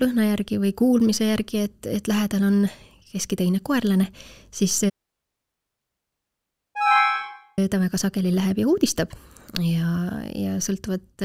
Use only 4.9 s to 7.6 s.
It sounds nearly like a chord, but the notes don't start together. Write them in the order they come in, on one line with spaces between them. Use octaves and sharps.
G#5 E6 G5 C6 C#6